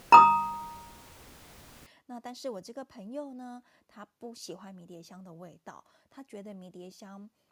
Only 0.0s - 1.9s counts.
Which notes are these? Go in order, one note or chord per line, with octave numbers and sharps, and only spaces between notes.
A#5 D#6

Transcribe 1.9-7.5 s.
那但是我这个朋友呢，他不喜欢迷迭香的味道，他觉得迷迭香，